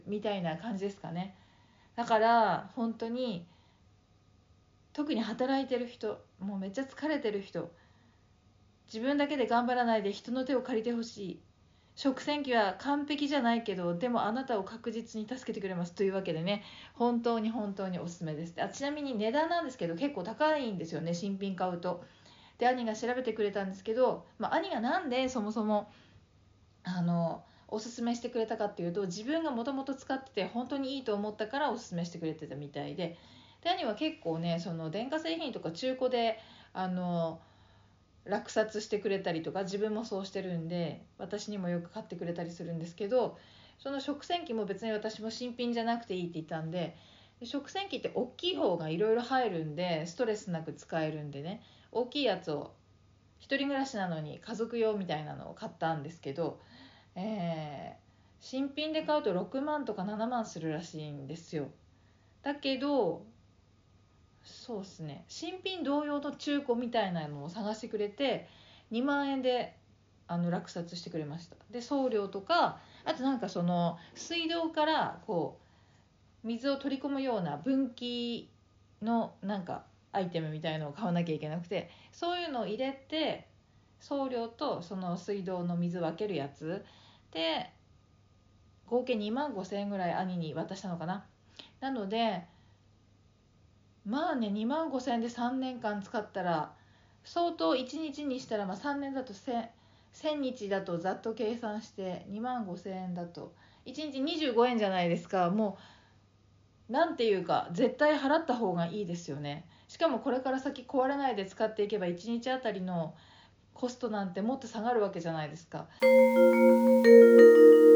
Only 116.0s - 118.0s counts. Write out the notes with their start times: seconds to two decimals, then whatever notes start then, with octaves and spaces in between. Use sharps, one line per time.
116.02 A#3 C5
116.19 A#3
116.36 F4
116.53 A#3
116.70 A#3
116.87 A#3
117.04 A#3 A#4
117.22 F4
117.38 D#4 A#4
117.55 D#4
117.72 D#4